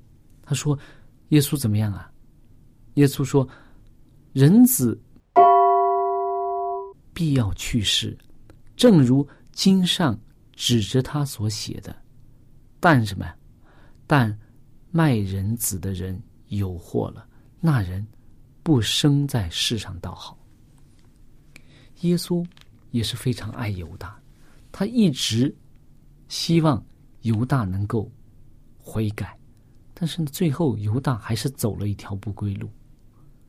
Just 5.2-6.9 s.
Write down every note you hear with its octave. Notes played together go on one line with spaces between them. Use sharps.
G4 F5 B5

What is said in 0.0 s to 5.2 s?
他说：“耶稣怎么样啊？耶稣说，人子